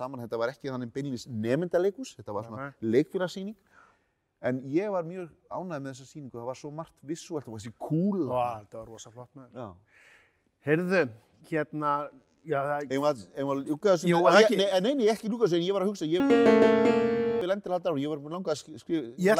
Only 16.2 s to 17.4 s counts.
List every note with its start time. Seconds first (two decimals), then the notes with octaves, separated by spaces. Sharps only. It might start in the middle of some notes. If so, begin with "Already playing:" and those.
Already playing: C#4
16.30 A#3
16.46 A3
16.62 A3
16.85 A#3